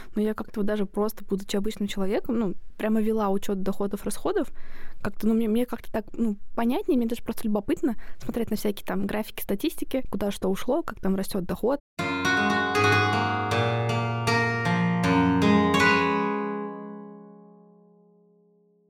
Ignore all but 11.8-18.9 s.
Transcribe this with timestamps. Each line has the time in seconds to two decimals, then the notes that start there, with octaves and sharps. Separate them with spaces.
11.99 F#2 F4
12.25 F#4
12.37 G#3
12.50 F#4
12.75 G#2 G#4
12.84 F#4
12.92 G#4
13.13 A#3
13.51 A#2
13.89 A#3
14.27 A#3 A#4
14.65 F3
15.04 F#2
15.42 G#3
15.74 C#5
15.79 G#3 B4